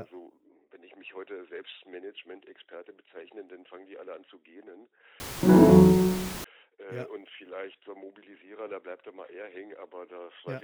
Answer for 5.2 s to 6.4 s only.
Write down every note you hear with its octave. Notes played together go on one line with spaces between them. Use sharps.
F#3
E3
F2
D3
F#3